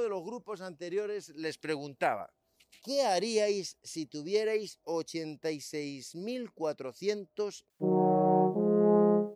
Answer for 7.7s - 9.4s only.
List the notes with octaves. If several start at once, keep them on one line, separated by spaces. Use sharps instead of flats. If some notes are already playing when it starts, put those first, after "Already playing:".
D#3 F#3
F3 G#3